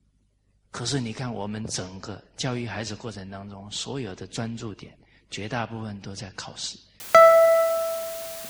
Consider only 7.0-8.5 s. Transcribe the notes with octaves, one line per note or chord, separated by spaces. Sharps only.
E5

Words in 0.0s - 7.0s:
可是你看，我们整个教育孩子过程当中，所有的专注点，绝大部分都在考试，